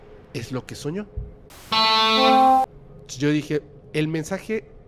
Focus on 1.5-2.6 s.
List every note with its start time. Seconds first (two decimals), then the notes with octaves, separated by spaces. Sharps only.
1.72 A3
2.17 C4